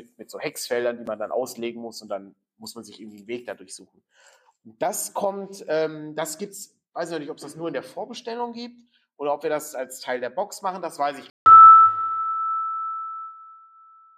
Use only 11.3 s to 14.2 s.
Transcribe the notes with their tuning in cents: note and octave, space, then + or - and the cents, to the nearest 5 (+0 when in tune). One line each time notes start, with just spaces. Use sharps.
E6 +0